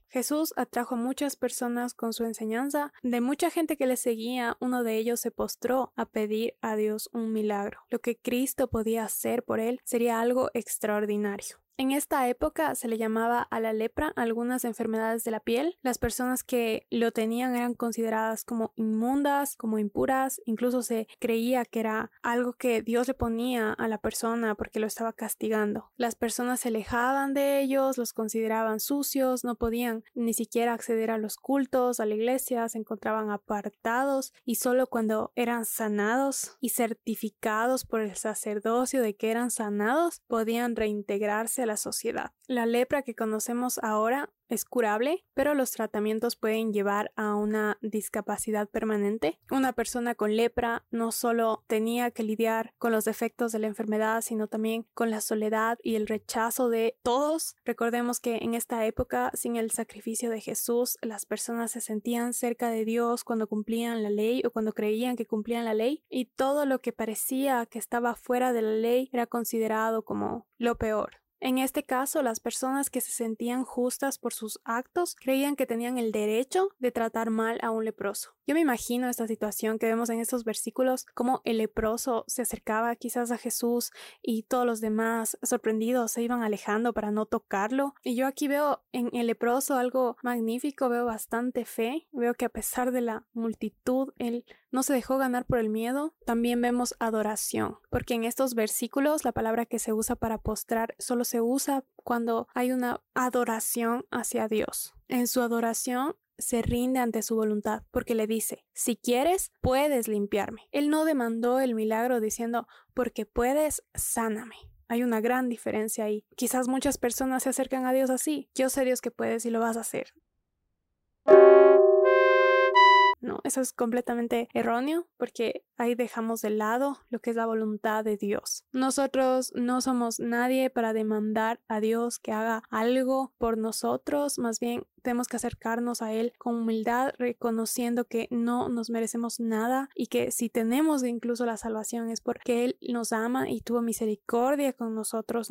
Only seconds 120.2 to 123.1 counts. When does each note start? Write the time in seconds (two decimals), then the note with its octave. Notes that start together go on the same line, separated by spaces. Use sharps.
121.28 C#4 F#4 G4 D#5
122.05 C5
122.75 B5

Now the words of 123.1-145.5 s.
No, eso es completamente erróneo porque ahí dejamos de lado lo que es la voluntad de Dios. Nosotros no somos nadie para demandar a Dios que haga algo por nosotros, más bien tenemos que acercarnos a Él con humildad, reconociendo que no nos merecemos nada y que si tenemos incluso la salvación es porque Él nos ama y tuvo misericordia con nosotros,